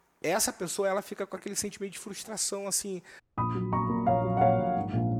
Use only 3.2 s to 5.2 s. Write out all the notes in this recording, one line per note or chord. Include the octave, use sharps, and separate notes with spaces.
A#1 B5 D#6
F#3
A#1 A#5 C#6
A#2
A#1 C#5 F5
F#3
F#5
A#1 C#5 F5
A#1
G#2
A#1